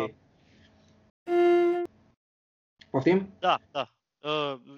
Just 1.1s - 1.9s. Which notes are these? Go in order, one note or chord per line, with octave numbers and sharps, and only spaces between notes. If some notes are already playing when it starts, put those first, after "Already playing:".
F4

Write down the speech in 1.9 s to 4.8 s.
Poftim? Da, da. Uh,